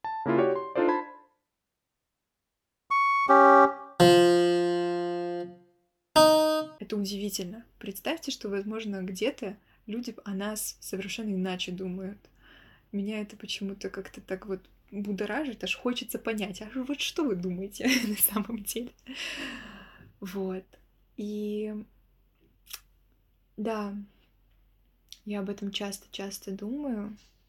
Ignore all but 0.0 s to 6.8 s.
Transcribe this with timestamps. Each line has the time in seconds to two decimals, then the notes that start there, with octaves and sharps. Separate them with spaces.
0.04 A5
0.25 C#3 A#3 E4 F4
0.37 F#4 G4 C#5 D5
0.56 C6
0.75 D4 D#4 F4 A4 C5 D5
0.88 C5 A5 B5 G#6
2.91 C#6
3.29 C#4 G4
4.00 F3
6.16 D#4